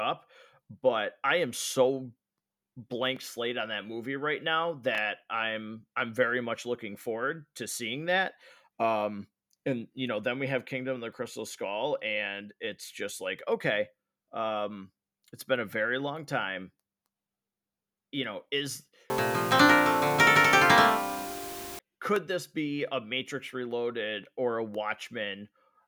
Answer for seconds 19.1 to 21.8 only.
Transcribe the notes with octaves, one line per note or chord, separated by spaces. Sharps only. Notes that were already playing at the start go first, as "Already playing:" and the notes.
Already playing: C3 G3 A3
A#2
F3
A#2 C4
D4
A#2 A#4
A3
D3
A3 A#4
A4
A3 A#4
A4
C3 G4
F4
G3 A#3
A3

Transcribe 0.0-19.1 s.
up. But I am so blank slate on that movie right now that I'm I'm very much looking forward to seeing that. Um and you know, then we have Kingdom of the Crystal Skull, and it's just like, okay, um, it's been a very long time. You know, is